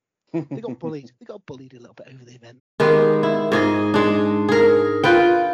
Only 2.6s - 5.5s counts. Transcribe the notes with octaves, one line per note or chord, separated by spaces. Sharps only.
D#3 G#3 B3 G4
E4
G#2 G#4 D#5
G#3 D4
G#4 A#4
F4 B4 G5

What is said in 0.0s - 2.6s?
They got bullied. They got bullied a little bit over the event.